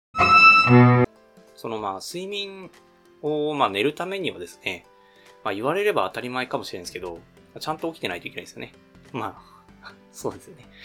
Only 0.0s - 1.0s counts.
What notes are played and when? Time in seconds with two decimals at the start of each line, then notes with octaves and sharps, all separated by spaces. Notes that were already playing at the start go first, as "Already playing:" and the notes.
0.18 E6
0.71 B2